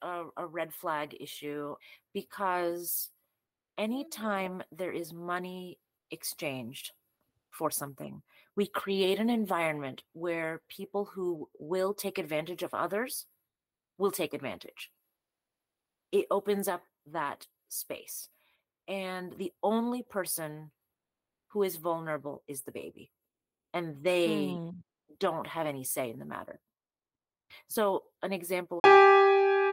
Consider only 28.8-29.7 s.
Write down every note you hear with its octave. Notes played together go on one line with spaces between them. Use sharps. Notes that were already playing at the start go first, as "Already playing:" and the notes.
G4 G#5